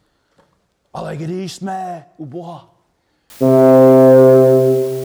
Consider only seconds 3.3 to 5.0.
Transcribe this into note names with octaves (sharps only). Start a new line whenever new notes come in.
C3